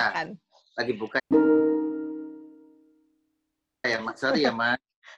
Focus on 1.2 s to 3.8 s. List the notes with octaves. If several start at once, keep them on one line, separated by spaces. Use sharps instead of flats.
C#4 D#4 A#4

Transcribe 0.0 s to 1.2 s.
makan Lagi buka